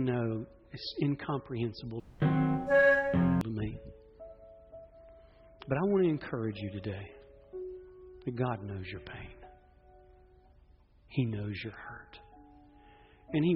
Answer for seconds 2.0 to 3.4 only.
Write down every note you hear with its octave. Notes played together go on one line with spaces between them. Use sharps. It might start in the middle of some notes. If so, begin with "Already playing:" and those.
D#3 F#3 C4
C#4 C#5
F2 C3 F3